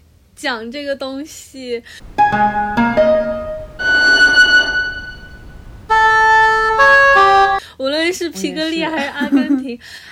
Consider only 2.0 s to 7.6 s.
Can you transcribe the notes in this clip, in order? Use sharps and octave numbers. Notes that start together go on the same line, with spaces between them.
G#5
G#3
A#3
D#5
F#6
A4
C#5
G4